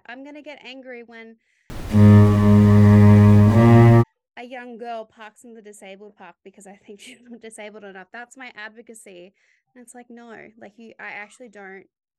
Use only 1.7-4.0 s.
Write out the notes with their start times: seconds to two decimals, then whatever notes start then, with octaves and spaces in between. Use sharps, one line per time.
1.93 G#2
2.33 G#2
3.52 A#2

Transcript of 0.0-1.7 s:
I'm going to get angry when